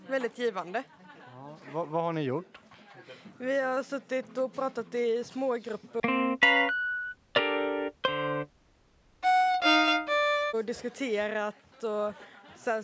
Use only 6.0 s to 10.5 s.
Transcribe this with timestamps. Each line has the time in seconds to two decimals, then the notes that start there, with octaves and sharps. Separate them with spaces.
6.04 A#3 C4
6.43 C#4 B4 F5 A#5 B5
6.69 F#6
7.36 D4 G4 A4 A#4 D5
8.05 D3 C5
9.23 F#5
9.63 D#4 F5
10.08 D5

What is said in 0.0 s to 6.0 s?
väldigt givande. Va, vad har ni gjort? Vi har suttit och pratat i smågrupper